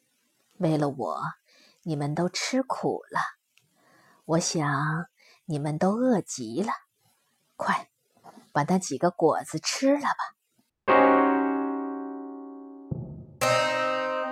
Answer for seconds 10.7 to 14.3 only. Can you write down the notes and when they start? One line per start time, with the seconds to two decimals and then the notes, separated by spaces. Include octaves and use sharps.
10.88 C#4 D#4 F#4 G4 C5 C#5
13.41 C4 D#4